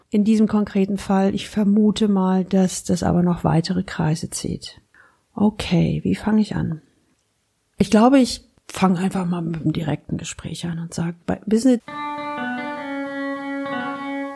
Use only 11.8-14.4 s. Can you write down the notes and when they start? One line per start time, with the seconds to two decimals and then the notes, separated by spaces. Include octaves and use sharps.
11.88 D4
12.18 D4
12.38 B3
12.58 D4
12.77 C#4
13.06 C#4
13.36 C#4
13.66 C#4
13.73 B3
13.80 C#4
13.95 C#4